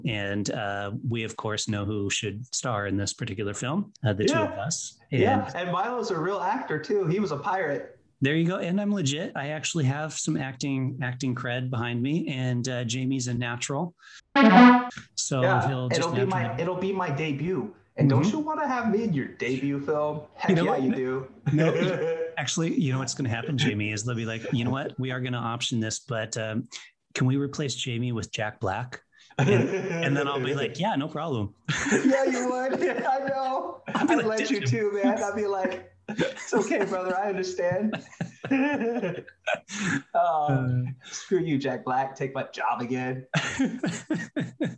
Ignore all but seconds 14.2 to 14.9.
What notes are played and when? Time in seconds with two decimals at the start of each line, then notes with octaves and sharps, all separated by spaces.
14.36 C#4
14.43 A3
14.49 F#3
14.56 B3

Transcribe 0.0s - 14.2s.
And uh, we of course know who should star in this particular film uh, the yeah. two of us. And, yeah and milo's a real actor too. He was a pirate there you go. And I'm legit. I actually have some acting acting cred behind me, and uh, Jamie's a natural.